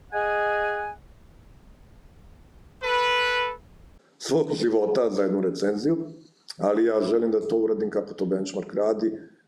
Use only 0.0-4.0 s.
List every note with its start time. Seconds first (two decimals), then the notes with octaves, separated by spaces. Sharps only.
0.13 G#4 D#5 F#5 G#5
2.83 A4 B4